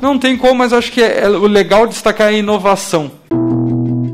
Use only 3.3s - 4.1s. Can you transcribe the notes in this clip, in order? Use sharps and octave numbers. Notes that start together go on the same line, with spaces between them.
B2 E4
B2
B2
B2